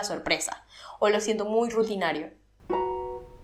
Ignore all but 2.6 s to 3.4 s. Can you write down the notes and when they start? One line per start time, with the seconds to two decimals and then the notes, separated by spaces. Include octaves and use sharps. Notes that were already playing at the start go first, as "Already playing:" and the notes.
2.70 F#4 B4 A#5